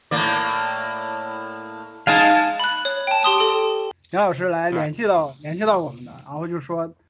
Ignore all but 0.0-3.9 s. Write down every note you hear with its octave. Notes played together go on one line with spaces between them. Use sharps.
A2 A#3 D5
G#3 D#4 F5 G#5 A5
B5 F#6
C#5
G5 A5
G4 C6 D#6 E7
A4 G5